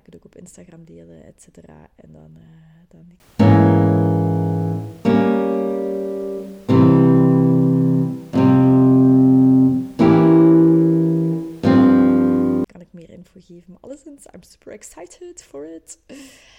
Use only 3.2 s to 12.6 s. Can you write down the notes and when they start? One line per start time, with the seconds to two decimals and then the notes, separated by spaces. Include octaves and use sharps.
3.39 G#2 E3 A#3 C#4
5.05 G3 A#3 C#4
6.69 C3 E3 G3 C4
8.33 F2 C3 G3
9.99 E3 A#3 C#4 E4 G4
11.63 G2 F3 C4